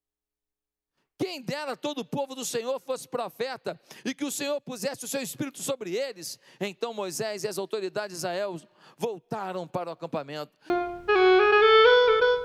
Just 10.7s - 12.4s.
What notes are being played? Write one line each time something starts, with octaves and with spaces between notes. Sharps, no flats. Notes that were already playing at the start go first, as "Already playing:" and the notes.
Already playing: F4
G#4
F#4
G#4
G#4
A4
B4
A4
B4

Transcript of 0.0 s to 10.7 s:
Quem dera todo o povo do Senhor fosse profeta e que o Senhor pusesse o seu espírito sobre eles. Então Moisés e as autoridades de Israel voltaram para o acampamento.